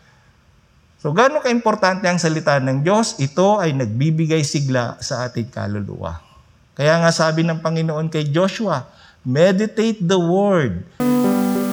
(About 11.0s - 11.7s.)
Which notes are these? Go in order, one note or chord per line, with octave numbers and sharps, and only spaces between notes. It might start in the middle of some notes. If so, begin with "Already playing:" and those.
Already playing: D3 B3
G3
G3